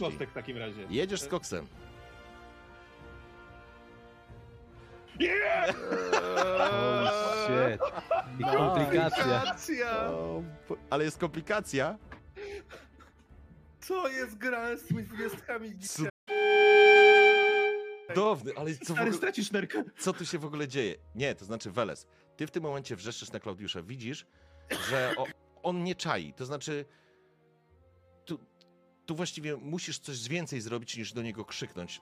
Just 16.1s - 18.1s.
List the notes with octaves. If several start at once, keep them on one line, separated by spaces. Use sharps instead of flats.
G#4 G5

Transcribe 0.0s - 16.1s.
kostek w takim razie. Jedziesz z koksem. Yeah! Oh shit. I komplikacja. Komplikacja! O, po- ale jest komplikacja. Co jest grane z tymi dwudziestkami dzisiaj?